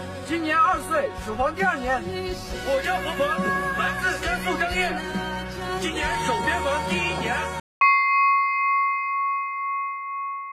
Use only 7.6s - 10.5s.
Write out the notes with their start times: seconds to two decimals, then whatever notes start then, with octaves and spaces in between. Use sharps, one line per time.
7.81 C#6 C7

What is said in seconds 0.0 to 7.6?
今年二十岁，守防第二年。我叫何鹏，来自甘肃张掖。今年守边防第一年。